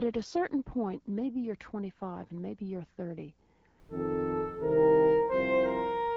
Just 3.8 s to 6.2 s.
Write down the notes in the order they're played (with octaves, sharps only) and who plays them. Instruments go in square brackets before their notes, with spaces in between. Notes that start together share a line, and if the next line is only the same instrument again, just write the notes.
[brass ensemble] F2 D#3 A4
C2 C3 D#3 A#4
C2 C3 F3 C5
A#4